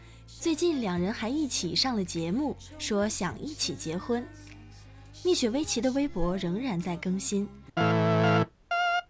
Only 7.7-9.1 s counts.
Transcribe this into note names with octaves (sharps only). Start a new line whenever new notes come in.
A2 E3 F5
F5
F5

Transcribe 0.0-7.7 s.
最近两人还一起上了节目，说想一起结婚。蜜雪薇琪的微博仍然在更新。